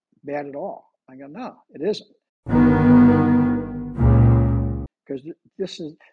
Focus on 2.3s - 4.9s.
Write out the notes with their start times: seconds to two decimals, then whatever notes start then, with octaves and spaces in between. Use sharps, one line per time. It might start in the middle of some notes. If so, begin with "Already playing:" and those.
2.47 G1 D#3 B3
3.96 C#2 A#2